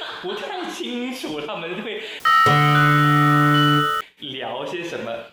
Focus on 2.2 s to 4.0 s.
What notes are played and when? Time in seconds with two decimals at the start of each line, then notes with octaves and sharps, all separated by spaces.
2.25 D#6 E6 A#6
2.46 D3
2.75 F#6
3.54 F#7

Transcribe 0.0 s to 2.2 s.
不太清楚他们会